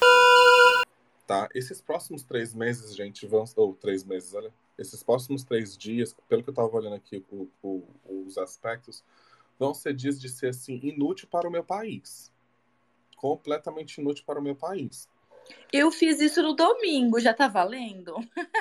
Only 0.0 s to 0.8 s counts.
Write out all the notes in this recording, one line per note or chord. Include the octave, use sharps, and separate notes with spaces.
B4 F6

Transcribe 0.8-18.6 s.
tá? Esses próximos três meses, gente, vão. Ou três meses, olha. Esses próximos três dias, pelo que eu estava olhando aqui o, o, os aspectos, vão ser dias de ser assim, inútil para o meu país. Completamente inútil para o meu país. Eu fiz isso no domingo, já tá valendo?